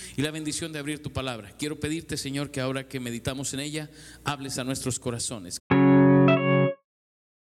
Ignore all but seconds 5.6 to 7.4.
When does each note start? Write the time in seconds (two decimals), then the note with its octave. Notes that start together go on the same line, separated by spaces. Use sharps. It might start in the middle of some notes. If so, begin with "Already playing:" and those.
5.71 C#3 F#3 C#4 C#5
6.28 E5
6.37 C#5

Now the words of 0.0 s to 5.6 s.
y la bendición de abrir tu palabra. Quiero pedirte, Señor, que ahora que meditamos en ella, hables a nuestros corazones.